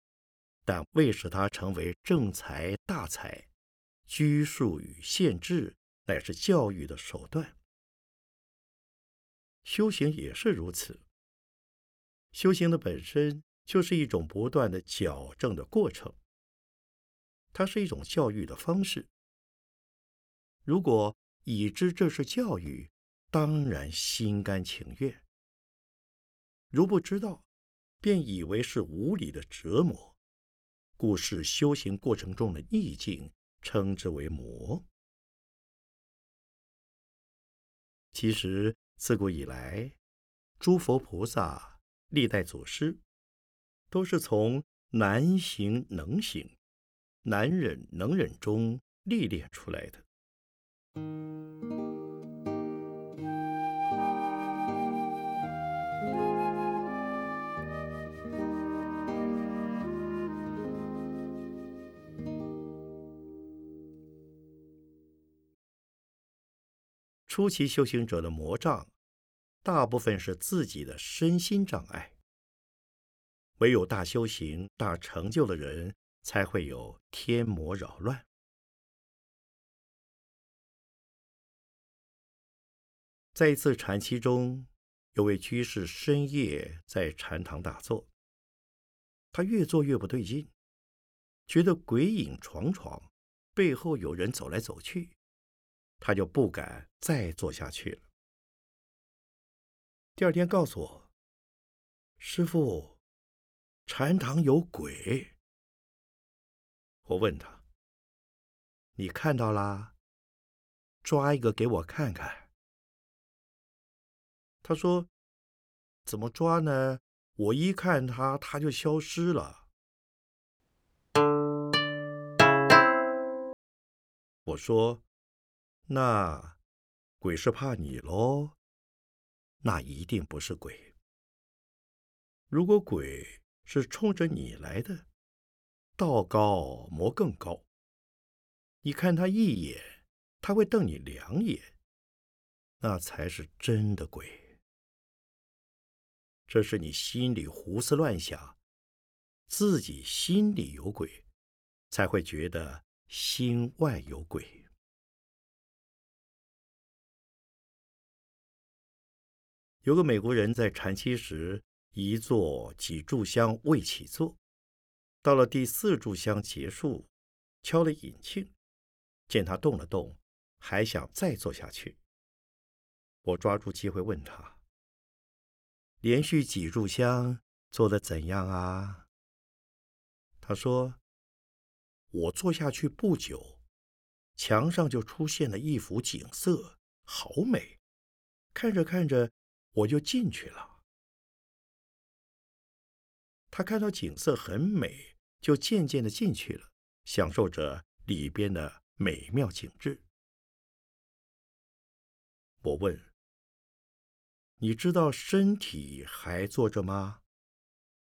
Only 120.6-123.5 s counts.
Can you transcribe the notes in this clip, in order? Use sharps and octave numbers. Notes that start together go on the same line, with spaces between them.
D3
D5
C#3 E4
C4 E4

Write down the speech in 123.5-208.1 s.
我说：“那鬼是怕你喽？那一定不是鬼。如果鬼是冲着你来的。”道高魔更高。你看他一眼，他会瞪你两眼，那才是真的鬼。这是你心里胡思乱想，自己心里有鬼，才会觉得心外有鬼。有个美国人在禅期时，一坐几炷香未起坐，到了第四炷香结束，敲了引磬，见他动了动，还想再坐下去。我抓住机会问他：“连续几炷香做的怎样啊？”他说：“我坐下去不久，墙上就出现了一幅景色，好美。看着看着，我就进去了。他看到景色很美，就渐渐的进去了，享受着里边的美妙景致。”我问。你知道身体还坐着吗？